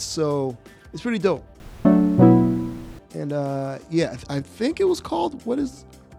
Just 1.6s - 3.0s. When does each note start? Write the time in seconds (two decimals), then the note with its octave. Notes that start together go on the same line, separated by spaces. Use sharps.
1.85 F#3 A3 D4
2.18 B2 F#3 B3 E4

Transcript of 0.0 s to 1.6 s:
So it's pretty dope.